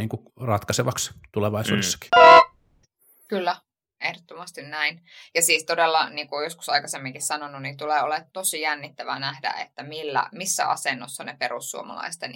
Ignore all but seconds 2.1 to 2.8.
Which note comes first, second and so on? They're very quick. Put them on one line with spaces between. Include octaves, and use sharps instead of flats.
F5 B4 E5 B5 C6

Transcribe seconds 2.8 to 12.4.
Mm. Kyllä, ehdottomasti näin. Ja siis todella, niin kuin joskus aikaisemminkin sanonut, niin tulee olemaan tosi jännittävää nähdä, että millä, missä asennossa ne perussuomalaisten